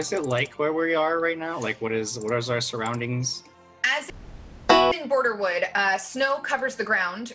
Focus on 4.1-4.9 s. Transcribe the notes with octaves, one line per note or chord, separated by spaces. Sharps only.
E3 B3 E4 F#4 B4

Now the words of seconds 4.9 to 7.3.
in Borderwood, uh, snow covers the ground,